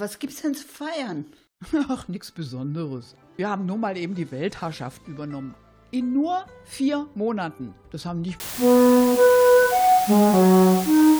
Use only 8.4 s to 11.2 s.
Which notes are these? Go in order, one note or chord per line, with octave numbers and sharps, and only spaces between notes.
B3
B4
F#5
G#3
F#3
D#4